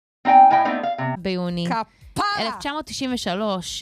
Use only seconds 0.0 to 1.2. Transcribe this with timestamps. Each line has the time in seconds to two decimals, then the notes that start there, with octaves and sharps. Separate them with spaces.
0.25 C4 D#4 D#5 G5 G#5
0.51 A2 E4 D#5 G5 G#5
0.65 A3 B3 C4 D4 D#4
0.83 F5
0.98 C3